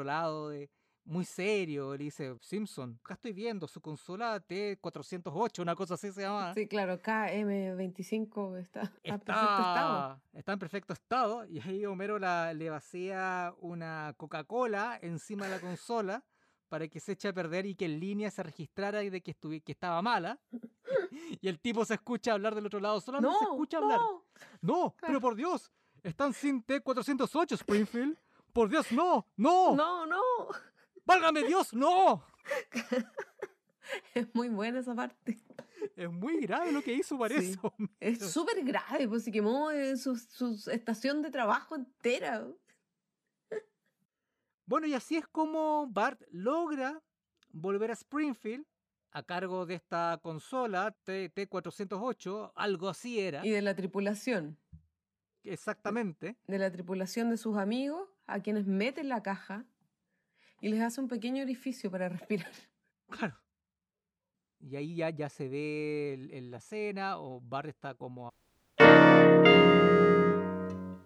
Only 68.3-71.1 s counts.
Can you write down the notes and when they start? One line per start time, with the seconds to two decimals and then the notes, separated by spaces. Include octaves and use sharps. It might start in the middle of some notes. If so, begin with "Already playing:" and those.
68.80 C#3 F3 A#3 D4 D#4 F#4 A#4 D5
69.45 F#2 G#4 F5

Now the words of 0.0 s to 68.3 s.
lado de, muy serio, le dice, Simpson, acá estoy viendo su consola T408, una cosa así se llama. Sí, claro, KM25 está, está, en perfecto estado. Está en perfecto estado, y ahí Homero la, le vacía una Coca-Cola encima de la consola para que se eche a perder y que en línea se registrara de que, que estaba mala. y el tipo se escucha hablar del otro lado, solamente se escucha hablar. No, pero por Dios, están sin T408, Springfield. Por Dios, no, no. No, no. ¡Válgame Dios, no! Es muy buena esa parte. Es muy grave lo que hizo para eso. Es súper grave, pues se quemó su, su estación de trabajo entera. Bueno, y así es como Bart logra volver a Springfield a cargo de esta consola T408, algo así era. Y de la tripulación. Exactamente. De la tripulación de sus amigos, a quienes meten la caja y les hace un pequeño orificio para respirar. Claro. Y ahí ya, ya se ve en la cena, o Bart está como